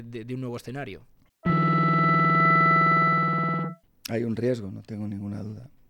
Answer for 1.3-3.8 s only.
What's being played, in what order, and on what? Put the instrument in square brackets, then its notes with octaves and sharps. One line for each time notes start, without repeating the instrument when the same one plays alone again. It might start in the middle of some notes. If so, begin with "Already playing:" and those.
[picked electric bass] D#3 F3 [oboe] E5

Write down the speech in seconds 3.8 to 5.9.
Hay un riesgo, no tengo ninguna duda.